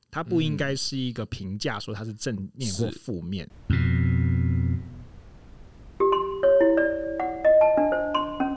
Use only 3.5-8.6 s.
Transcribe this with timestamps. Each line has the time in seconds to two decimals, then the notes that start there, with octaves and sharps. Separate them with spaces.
3.70 F2 B2
6.00 G4
6.12 C6
6.43 C#5
6.61 E4
6.77 D5
7.20 F#5
7.45 D#5
7.61 A5
7.77 D4
7.92 C5
8.15 C6
8.40 C#4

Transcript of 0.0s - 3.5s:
它不应该是一个评价，说它是正面或负面。